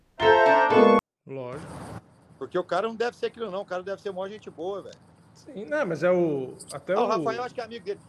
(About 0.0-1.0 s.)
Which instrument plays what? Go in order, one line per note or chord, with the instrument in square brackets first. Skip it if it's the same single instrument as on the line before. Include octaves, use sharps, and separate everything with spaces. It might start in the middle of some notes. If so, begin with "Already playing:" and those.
[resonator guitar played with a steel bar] F4 A4 [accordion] C5 E5 A#5 [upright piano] G7
[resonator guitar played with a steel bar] D4
[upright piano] G#3 A#3 B3 [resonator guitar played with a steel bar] F4 A4 B4 [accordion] C#6